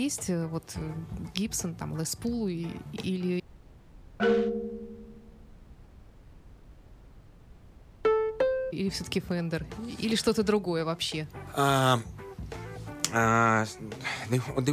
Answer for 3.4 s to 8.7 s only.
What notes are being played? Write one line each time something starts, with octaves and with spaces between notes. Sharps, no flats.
G#3 A3 G4 A#4
A4
C5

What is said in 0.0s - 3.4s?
есть э, вот Гибсон, там, Лес Пул, и- или,